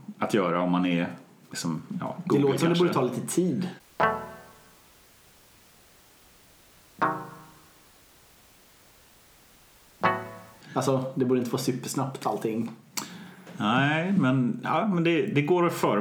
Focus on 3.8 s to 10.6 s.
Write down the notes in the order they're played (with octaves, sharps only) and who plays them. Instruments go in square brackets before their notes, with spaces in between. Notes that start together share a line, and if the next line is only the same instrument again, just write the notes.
[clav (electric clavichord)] E2 B2 F#3 A3
C3 D#3 F#3
A2 F#3 B3 F#4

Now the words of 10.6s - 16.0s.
Alltså, det borde inte vara supersnabbt allting. Nej, men, ja, men det, det går att föra.